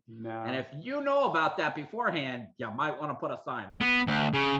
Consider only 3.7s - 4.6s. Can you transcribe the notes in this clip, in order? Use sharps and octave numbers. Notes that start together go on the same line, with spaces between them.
B3
D2
C#3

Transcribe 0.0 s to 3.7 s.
no And if you know about that beforehand, you might want to put a sign